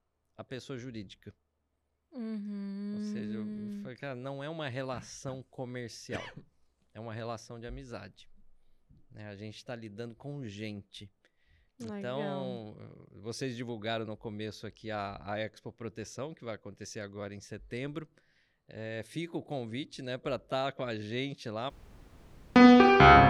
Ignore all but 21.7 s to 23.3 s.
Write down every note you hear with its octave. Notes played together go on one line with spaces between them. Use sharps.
B3
G4
C#2
G#1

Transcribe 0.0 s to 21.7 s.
a pessoa jurídica. Uhum. Ou seja, eu falei, cara, não é uma relação comercial, é uma relação de amizade. né? A gente está lidando com gente. Então, eh, vocês divulgaram no começo aqui a, a Expo Proteção, que vai acontecer agora em setembro. É, fica o convite, né, para estar com a gente lá.